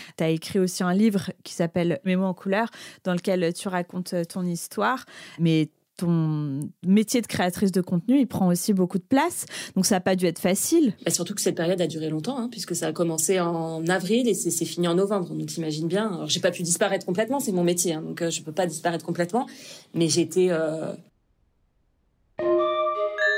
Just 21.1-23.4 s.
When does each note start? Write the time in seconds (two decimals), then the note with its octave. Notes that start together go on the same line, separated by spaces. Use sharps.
22.39 F4 D#5
22.58 D6
22.95 G#4
23.18 G#6 A6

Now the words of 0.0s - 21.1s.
Tu as écrit aussi un livre qui s'appelle Mémo en couleur, dans lequel tu racontes ton histoire. Mais ton métier de créatrice de contenu, il prend aussi beaucoup de place. Donc ça n'a pas dû être facile. Bah surtout que cette période a duré longtemps, hein, puisque ça a commencé en avril et c'est fini en novembre. Donc t'imagines bien. Alors j'ai pas pu disparaître complètement, c'est mon métier, hein, donc euh, je peux pas disparaître complètement. Mais j'étais, euh,